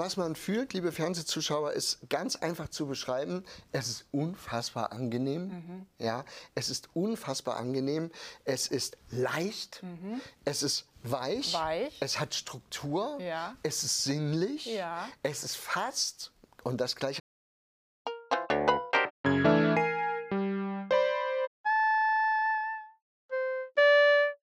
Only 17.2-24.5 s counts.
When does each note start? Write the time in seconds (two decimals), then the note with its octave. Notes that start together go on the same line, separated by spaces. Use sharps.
18.07 A#4
18.31 E3 F4 C5
18.50 D2 D4 A4 C#5
18.68 B4 F5 B5
18.93 F#3 D4 D#4 G4 A#4 C5
19.24 F#2 C#3 G#6
19.44 E3 A3 D4 E5 F6
19.76 A#4 G#5 C7 D#7
20.31 G3
20.91 C5 D5 B5
21.66 A5
23.32 C5
23.78 D5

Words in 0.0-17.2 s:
was man fühlt, liebe Fernsehzuschauer, ist ganz einfach zu beschreiben. Es ist unfassbar angenehm. Mhm. Ja, es ist unfassbar angenehm. Es ist leicht. Mhm. Es ist weich. weich. Es hat Struktur. Ja. Es ist sinnlich. Ja. Es ist fast, und das gleich